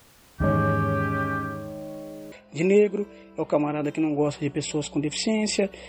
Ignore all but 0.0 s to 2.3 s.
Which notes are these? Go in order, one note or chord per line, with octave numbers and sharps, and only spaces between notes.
E2 G#2 D#3 G#3 C#4 G4 C#5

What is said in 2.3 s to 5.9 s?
de negro, é o camarada que não gosta de pessoas com deficiência,